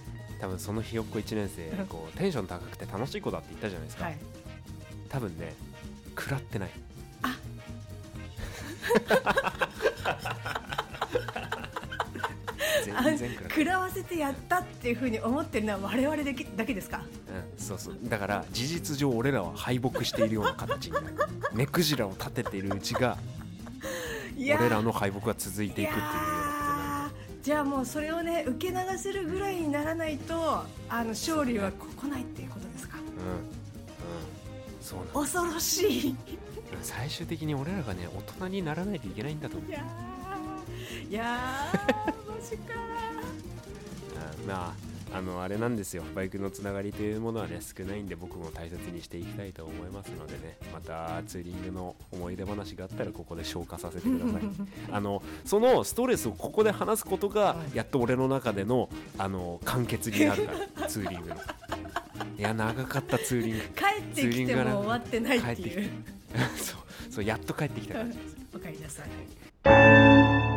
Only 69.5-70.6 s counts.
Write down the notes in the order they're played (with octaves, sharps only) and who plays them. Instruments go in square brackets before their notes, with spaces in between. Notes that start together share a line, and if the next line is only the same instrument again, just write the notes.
[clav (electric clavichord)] D2 A2 [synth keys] C#4 [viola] A5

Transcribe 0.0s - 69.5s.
多分そのひよっこ1年生こうテンション高くて楽しい子だって言ったじゃないですか、はい。多分ね食らってない。あ。全然食らわせてやったっていうふうに思ってるのは我々だけだけですか？うん、そうそう。だから事実上俺らは敗北しているような形になる。目くじらを立てているうちが俺らの敗北が続いていくっていうじゃあもうそれをね受け流せるぐらいにならないとあの勝利は来ないっていうことですか？うんうんそうなんだ恐ろしい。最終的に俺らがね大人にならないといけないんだと思う。いやーいやーマジかうんまああのあれなんですよ。バイクのつながりというものはね少ないんで僕も大切にしていきたいと思いますのでね。またツーリングの思い出話があったらここで消化させてください。あのそのストレスをここで話すことがやっと俺の中でのあの完結になるからツーリングの。いや長かったツーリング。帰ってきても終わってないっていう。そうそうやっと帰ってきた感じおかえりなさい。